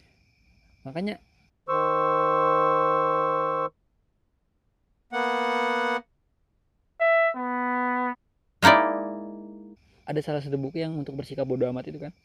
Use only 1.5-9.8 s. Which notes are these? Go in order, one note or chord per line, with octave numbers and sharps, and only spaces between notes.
D#3 C5 C#6 E6
A#3 B3 F#5
E5
B3
G#3 A#3 D#4 E4 D5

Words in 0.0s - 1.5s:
Makanya